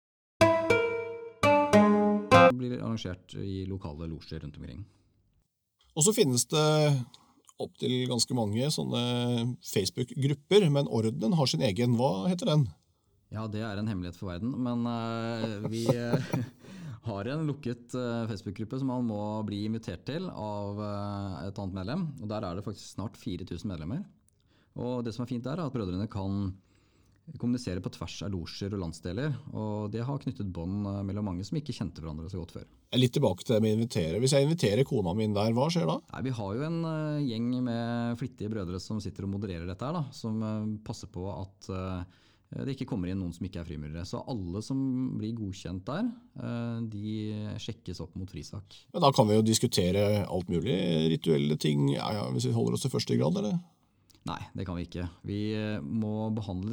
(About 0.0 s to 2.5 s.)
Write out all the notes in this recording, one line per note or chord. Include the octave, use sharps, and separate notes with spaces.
E4
A#4
D4
G#3
F3 C4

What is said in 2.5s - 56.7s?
blir arrangert i lokale losjer rundt omkring. Og så finnes det opptil ganske mange sånne Facebook-grupper, men Ordenen har sin egen. Hva heter den? Ja, det er en hemmelighet for verden. Men uh, vi har en lukket uh, Facebook-gruppe som man må bli invitert til av et annet medlem. og Der er det faktisk snart 4000 medlemmer. Og det som er fint der, er at brødrene kan kommunisere på tvers av losjer og landsdeler. Og det har knyttet bånd uh, mellom mange som ikke kjente hverandre så godt før. Litt tilbake til det med å invitere. Hvis jeg inviterer kona mi inn der, hva skjer da? Nei, vi har jo en gjeng med flittige brødre som sitter og modererer dette her, da, som passer på at Eh, det ikke kommer inn noen som ikke er frimurere. Så alle som blir godkjent der, eh, de sjekkes opp mot frisak. Men Da kan vi jo diskutere alt mulig rituelle ting, ja, ja, hvis vi holder oss til første grad, eller? Nei, det kan vi ikke. Vi eh, må behandle